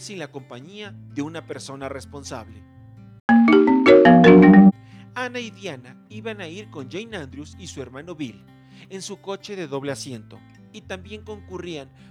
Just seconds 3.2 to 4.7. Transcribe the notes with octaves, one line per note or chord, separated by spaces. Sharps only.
A#3
D#4 G4
C4
D#4 F#4 A#4 C#5
F3 B3
F#3 D4 F#4 A#4
G3 D4
G3